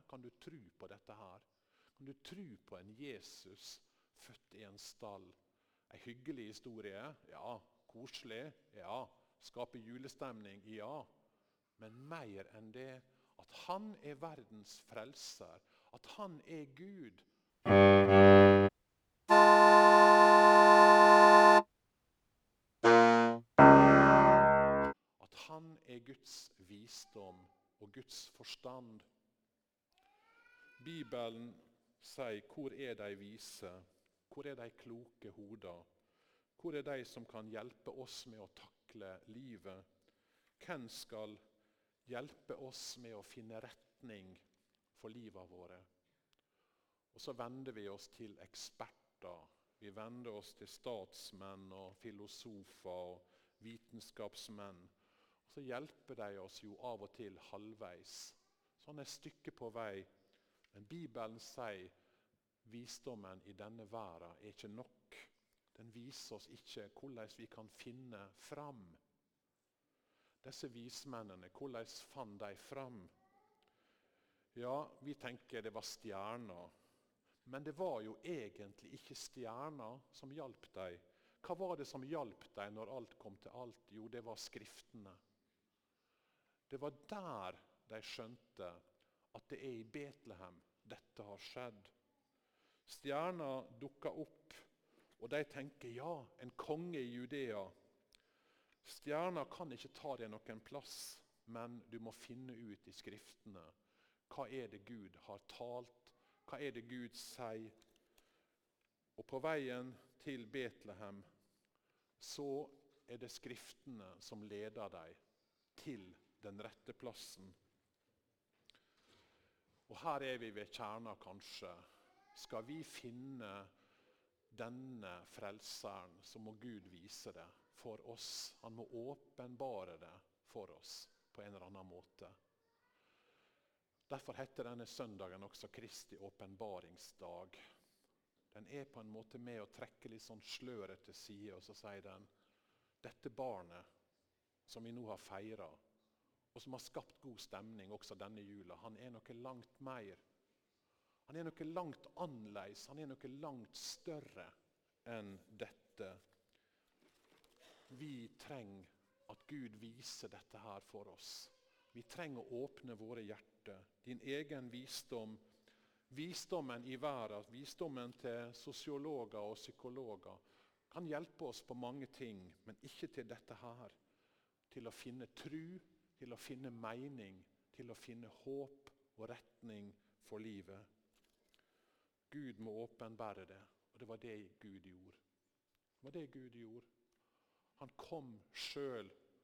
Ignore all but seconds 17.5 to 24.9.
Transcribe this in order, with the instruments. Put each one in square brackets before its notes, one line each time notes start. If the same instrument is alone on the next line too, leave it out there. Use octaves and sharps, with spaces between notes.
[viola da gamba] G2
G2
[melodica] G#3 F4 A5
[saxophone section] A#2
[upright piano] C#2 [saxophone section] F3 G3 D#5